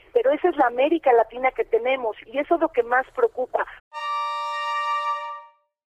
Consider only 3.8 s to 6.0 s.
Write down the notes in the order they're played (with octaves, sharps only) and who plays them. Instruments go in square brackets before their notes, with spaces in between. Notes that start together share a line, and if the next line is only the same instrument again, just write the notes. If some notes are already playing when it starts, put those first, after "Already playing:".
[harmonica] D5 A#5